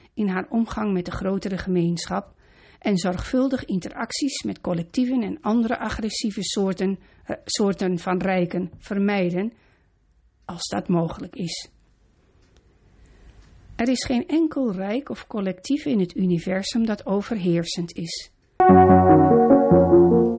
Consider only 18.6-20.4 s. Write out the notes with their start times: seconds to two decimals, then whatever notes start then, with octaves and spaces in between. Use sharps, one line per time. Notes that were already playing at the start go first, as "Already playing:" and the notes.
Already playing: F#4
18.69 F#2
18.89 F#2
19.09 D#3
19.30 A#3
19.50 C#4
19.71 F2
19.91 F3
20.11 A#3